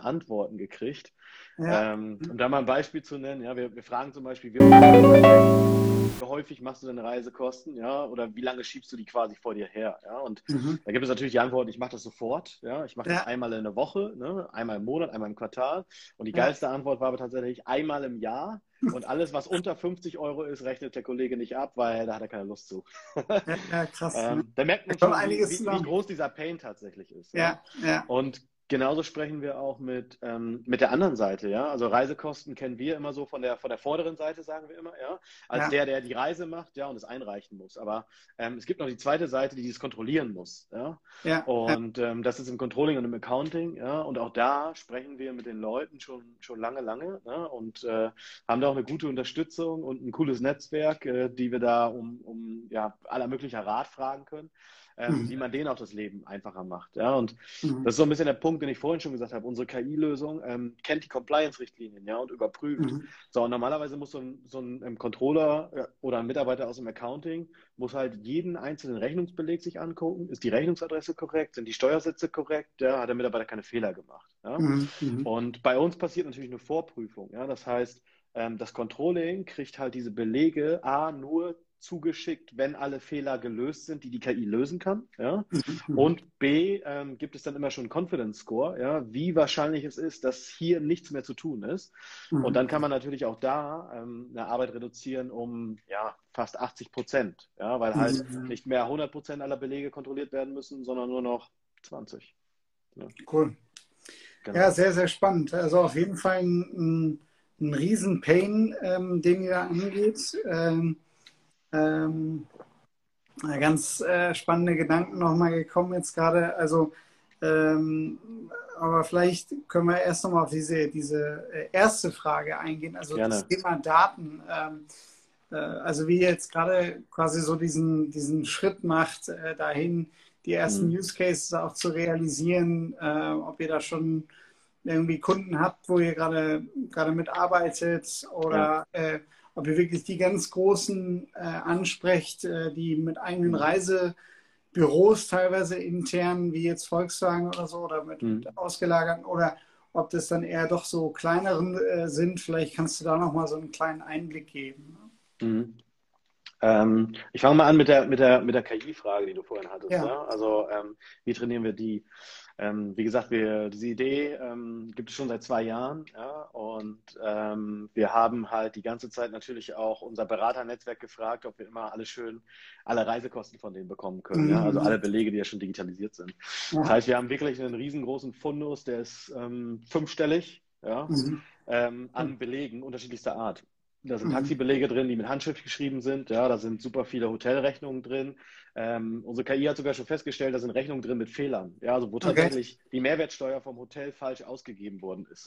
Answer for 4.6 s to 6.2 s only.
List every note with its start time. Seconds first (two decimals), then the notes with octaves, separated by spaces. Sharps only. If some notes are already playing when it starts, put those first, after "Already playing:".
Already playing: A2 G3 C#4
4.72 G5
4.82 D5 F#5
4.94 B4
5.03 C#5
5.14 D5
5.23 C#5 E5